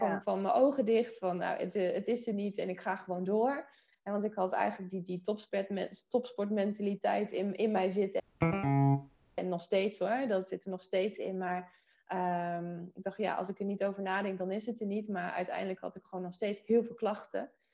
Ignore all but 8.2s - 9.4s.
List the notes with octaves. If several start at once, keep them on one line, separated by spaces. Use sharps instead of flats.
E3
G3
C#3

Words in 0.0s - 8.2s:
van, van mijn ogen dicht, van nou, het, het is er niet en ik ga gewoon door. Want ik had eigenlijk die, die topsport, topsportmentaliteit in, in mij zitten.